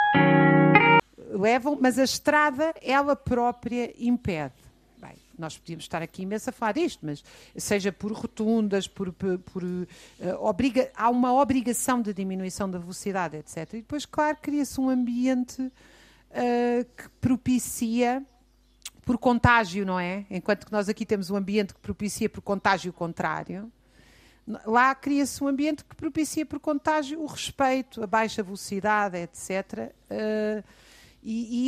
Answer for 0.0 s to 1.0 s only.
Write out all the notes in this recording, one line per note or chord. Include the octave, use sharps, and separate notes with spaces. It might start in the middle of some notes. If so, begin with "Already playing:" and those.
Already playing: G#5
D#3 F#3 C#4
G#4
A#4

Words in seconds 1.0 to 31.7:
levam, mas a estrada ela própria impede. Bem, nós podíamos estar aqui imenso a falar disto, mas seja por rotundas, por, por, por uh, obriga, há uma obrigação de diminuição da velocidade, etc. E depois, claro, cria-se um ambiente uh, que propicia por contágio, não é? Enquanto que nós aqui temos um ambiente que propicia por contágio contrário, lá cria-se um ambiente que propicia por contágio o respeito, a baixa velocidade, etc. Uh, e,